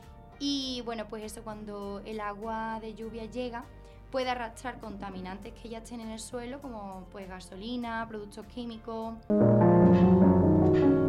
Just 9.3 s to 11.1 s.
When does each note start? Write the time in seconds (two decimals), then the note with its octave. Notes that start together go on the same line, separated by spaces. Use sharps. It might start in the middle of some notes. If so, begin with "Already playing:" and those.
Already playing: G#3 D#4
9.40 A#2
9.61 F3
9.81 F#2
10.02 F#3
10.22 F#2
10.41 D#3
10.62 F#4
10.82 C#4